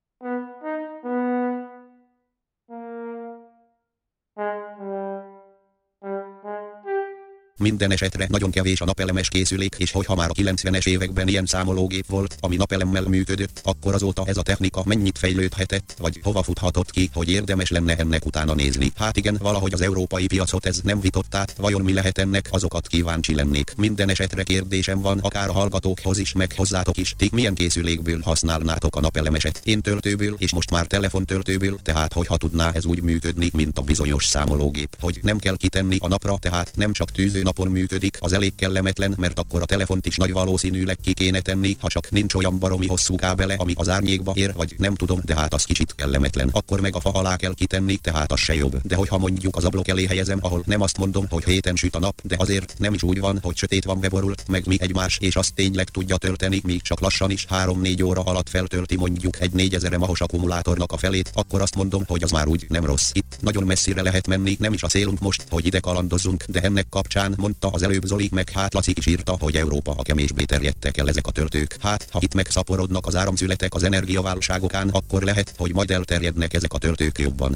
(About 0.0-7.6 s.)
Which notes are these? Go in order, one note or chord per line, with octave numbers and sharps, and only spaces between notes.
B3
D#4
B3
A#3
G#3
G3
G3
G#3
G4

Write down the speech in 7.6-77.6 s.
Minden esetre nagyon kevés a napelemes készülék, és hogyha már a 90-es években ilyen számológép volt, ami napelemmel működött, akkor azóta ez a technika mennyit fejlődhetett, vagy hova futhatott ki, hogy érdemes lenne ennek utána nézni. Hát igen, valahogy az európai piacot ez nem vitott át, vajon mi lehet ennek, azokat kíváncsi lennék. Minden esetre kérdésem van, akár a hallgatókhoz is, meg hozzátok is, ti milyen készülékből használnátok a napelemeset? Én töltőből, és most már telefontöltőből, tehát hogyha tudná ez úgy működni, mint a bizonyos számológép, hogy nem kell kitenni a napra, tehát nem csak tűző napon működik, az elég kellemetlen, mert akkor a telefont is nagy valószínűleg ki kéne tenni, ha csak nincs olyan baromi hosszú kábele, ami az árnyékba ér, vagy nem tudom, de hát az kicsit kellemetlen. Akkor meg a fa alá kell kitenni, tehát az se jobb. De hogyha mondjuk az ablak elé helyezem, ahol nem azt mondom, hogy héten süt a nap, de azért nem is úgy van, hogy sötét van beborult, meg mi egymás, és azt tényleg tudja tölteni, míg csak lassan is 3-4 óra alatt feltölti mondjuk egy 4000 mahos akkumulátornak a felét, akkor azt mondom, hogy az már úgy nem rossz. Itt nagyon messzire lehet menni, nem is a célunk most, hogy ide kalandozzunk, de ennek kapcsán mondta az előbb Zoli, meg hát Laci is írta, hogy Európa a kemésbé terjedtek el ezek a töltők. Hát, ha itt megszaporodnak az áramszületek az energiaválságokán, akkor lehet, hogy majd elterjednek ezek a töltők jobban.